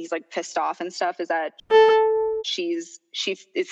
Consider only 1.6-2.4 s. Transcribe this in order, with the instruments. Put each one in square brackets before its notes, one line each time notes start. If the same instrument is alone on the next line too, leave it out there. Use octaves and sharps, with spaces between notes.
[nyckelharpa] A4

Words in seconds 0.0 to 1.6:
he's like pissed off and stuff is that